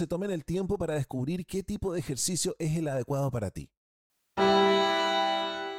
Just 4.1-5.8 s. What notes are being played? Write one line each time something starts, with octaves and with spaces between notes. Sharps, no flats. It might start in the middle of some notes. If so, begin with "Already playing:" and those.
G3 E4 F#5